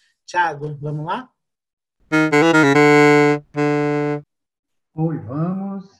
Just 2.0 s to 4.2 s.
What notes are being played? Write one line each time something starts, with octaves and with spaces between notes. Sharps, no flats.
D#3
D3
E3
D#3
C#3
D3
D3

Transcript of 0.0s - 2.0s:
Tiago, vamos lá?